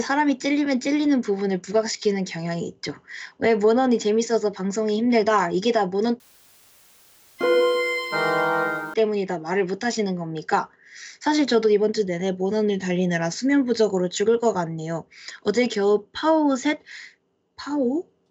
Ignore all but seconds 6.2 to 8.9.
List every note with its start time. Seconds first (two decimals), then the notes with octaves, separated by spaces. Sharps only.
7.41 F4 B4 C6
8.12 D#3 E3 G#3 D#4 A#4